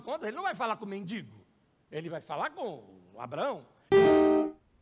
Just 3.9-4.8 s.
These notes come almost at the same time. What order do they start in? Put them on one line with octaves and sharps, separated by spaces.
G4 A3 F#3 D#4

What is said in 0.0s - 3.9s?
contas, ele não vai falar com o mendigo. Ele vai falar com Abraão.